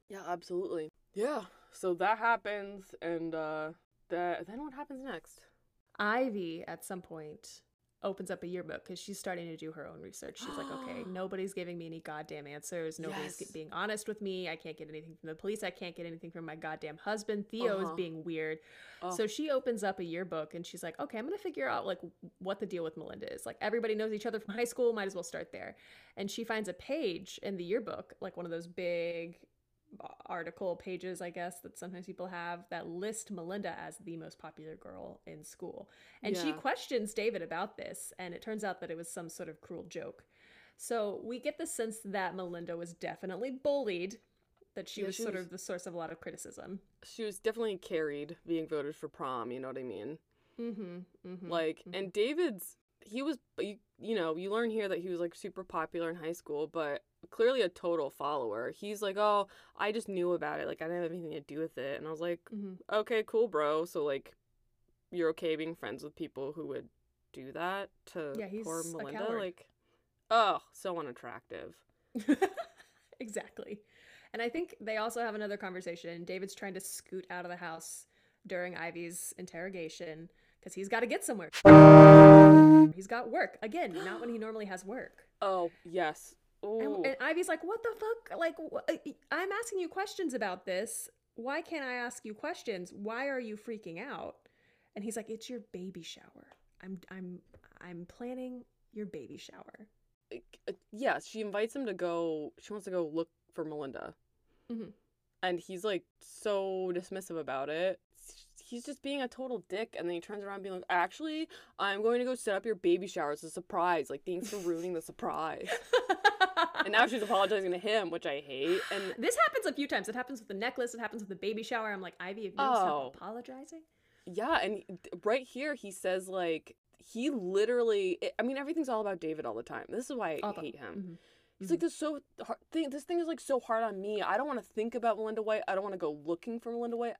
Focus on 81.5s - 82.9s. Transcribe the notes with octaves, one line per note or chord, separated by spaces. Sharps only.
D#3 G3 D#4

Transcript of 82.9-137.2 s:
He's got work. Again, not when he normally has work. Oh, yes. And, and Ivy's like, "What the fuck? Like, wh- I'm asking you questions about this. Why can't I ask you questions? Why are you freaking out?" And he's like, "It's your baby shower. I'm, I'm, I'm planning your baby shower." uh, yeah, she invites him to go. She wants to go look for Melinda, Mhm. And he's like so dismissive about it. He's just being a total dick, and then he turns around being like, "Actually, I'm going to go set up your baby shower as a surprise. Like, thanks for ruining the surprise." and now she's apologizing to him, which I hate. And This happens a few times. It happens with the necklace. It happens with the baby shower. I'm like, Ivy, if you Oh. apologizing. yeah, and right here he says like he literally. I mean, everything's all about David all the time. This is why I All the- hate him. mhm. He's like this so hard thing. This thing is like so hard on me. I don't want to think about Melinda White. I don't want to go looking for Melinda White.